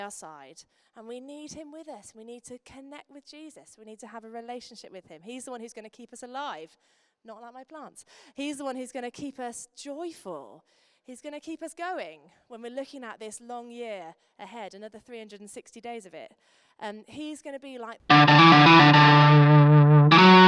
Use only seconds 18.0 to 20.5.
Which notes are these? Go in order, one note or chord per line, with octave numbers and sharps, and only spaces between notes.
D3
D3
E3
D3
E3
D3
D3
E3
F#3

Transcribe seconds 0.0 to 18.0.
our side. And we need Him with us. We need to connect with Jesus. We need to have a relationship with Him. He's the one who's going to keep us alive, not like my plants. He's the one who's going to keep us joyful. He's going to keep us going when we're looking at this long year ahead, another 360 days of it. Um, he's going to be like